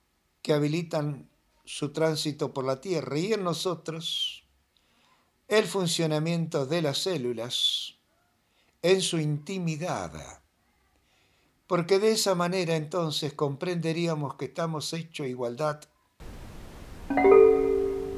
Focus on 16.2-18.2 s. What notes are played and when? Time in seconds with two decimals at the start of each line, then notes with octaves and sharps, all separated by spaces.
17.10 C#4
17.17 F#5
17.24 G4
17.31 A4